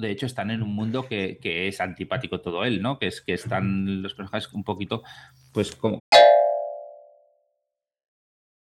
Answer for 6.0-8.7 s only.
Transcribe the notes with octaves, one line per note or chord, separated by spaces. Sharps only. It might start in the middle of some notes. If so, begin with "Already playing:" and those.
C5 D5 E5 F5 G#5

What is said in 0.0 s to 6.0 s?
De hecho, están en un mundo que, que, es antipático todo él, ¿no? Que es que están los personajes un poquito, pues como,